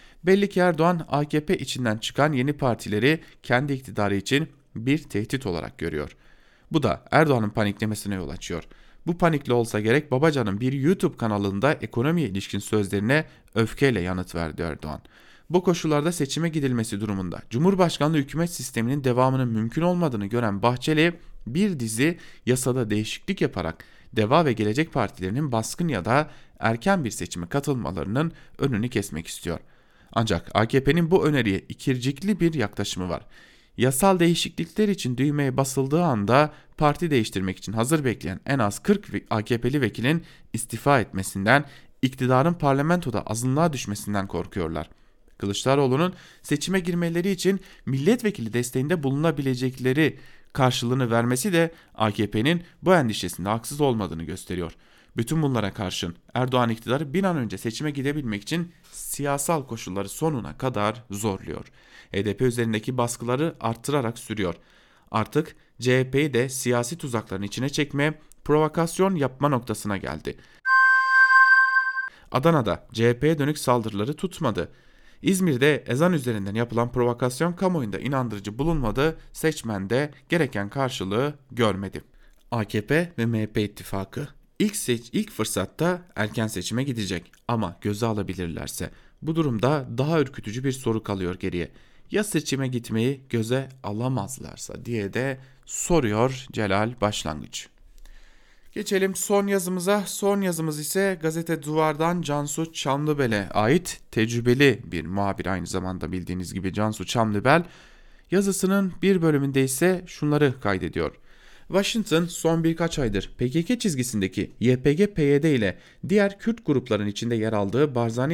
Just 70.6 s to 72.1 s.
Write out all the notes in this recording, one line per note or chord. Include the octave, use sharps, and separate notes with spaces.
C6 G6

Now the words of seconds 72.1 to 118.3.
Adana'da CHP'ye dönük saldırıları tutmadı. İzmir'de ezan üzerinden yapılan provokasyon kamuoyunda inandırıcı bulunmadı, seçmende gereken karşılığı görmedi. AKP ve MHP ittifakı ilk, seç, ilk fırsatta erken seçime gidecek ama göze alabilirlerse bu durumda daha ürkütücü bir soru kalıyor geriye. Ya seçime gitmeyi göze alamazlarsa diye de soruyor Celal Başlangıç. Geçelim son yazımıza. Son yazımız ise gazete Duvar'dan Cansu Çamlıbel'e ait tecrübeli bir muhabir aynı zamanda bildiğiniz gibi Cansu Çamlıbel. Yazısının bir bölümünde ise şunları kaydediyor. Washington son birkaç aydır PKK çizgisindeki YPG-PYD ile diğer Kürt grupların içinde yer aldığı Barzani